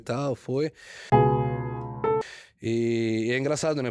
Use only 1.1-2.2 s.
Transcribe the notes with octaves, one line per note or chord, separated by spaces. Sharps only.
C#2 B2 G#4
A4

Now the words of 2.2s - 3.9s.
E, e é engraçado, né?